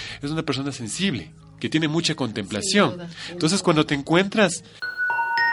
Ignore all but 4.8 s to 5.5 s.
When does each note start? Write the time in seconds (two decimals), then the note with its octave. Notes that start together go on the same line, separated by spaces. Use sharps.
4.82 F#6
5.10 A#5
5.38 A#6